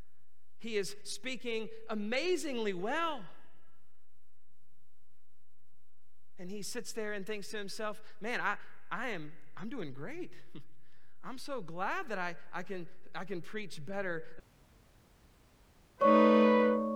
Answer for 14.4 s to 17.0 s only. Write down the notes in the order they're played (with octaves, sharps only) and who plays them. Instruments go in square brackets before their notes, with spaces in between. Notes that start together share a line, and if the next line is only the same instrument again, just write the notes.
[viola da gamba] A3 D#4 [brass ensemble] B4 [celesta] C#5 D5 C#6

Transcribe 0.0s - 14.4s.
He is speaking amazingly well. And he sits there and thinks to himself, man, I, I am I'm doing great. I'm so glad that I, I, can, I can preach better